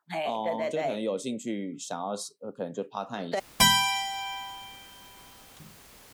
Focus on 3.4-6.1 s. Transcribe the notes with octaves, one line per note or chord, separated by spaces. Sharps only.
G5 B5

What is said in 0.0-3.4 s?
嘿，对对对，就可能有兴趣想要，呃，可能就 part time 一下。